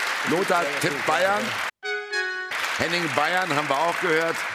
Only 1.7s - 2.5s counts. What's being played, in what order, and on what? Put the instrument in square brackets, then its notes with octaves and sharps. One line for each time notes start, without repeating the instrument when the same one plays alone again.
[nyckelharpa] G#4 [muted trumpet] F#5
[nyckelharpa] F#4 [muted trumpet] G#5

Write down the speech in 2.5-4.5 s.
Henning Bayern haben wir auch gehört.